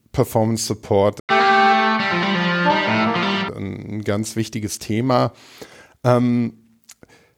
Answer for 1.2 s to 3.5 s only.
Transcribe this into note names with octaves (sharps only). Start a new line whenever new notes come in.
A3 G4
A#3
A3
G3
F3
G3
F3
D4
G3 D#4
A2
A#3
F3
G3